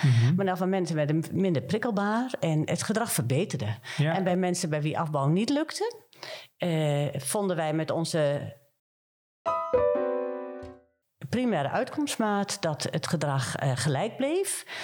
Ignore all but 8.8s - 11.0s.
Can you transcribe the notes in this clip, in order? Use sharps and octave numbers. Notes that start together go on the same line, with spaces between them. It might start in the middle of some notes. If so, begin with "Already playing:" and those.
E5 B5 D#6
B4 D5
B3 C4 F#4